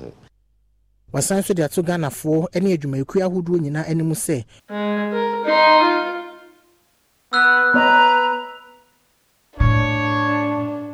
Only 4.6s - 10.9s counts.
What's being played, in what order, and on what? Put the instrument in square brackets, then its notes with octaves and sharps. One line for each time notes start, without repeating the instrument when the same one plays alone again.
[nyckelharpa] G#3
A#4
D#4 C6
F4
[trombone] B3 [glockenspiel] E6 F#6
[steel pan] B3 C#5 D#5 [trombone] B4 [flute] A#5
[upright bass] A2 [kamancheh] D4 [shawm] C#5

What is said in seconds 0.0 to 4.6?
ho. Wasan nso de ato ghanafoɔ ne adwumayɛkuo ahodoɔ nyinaa anim sɛ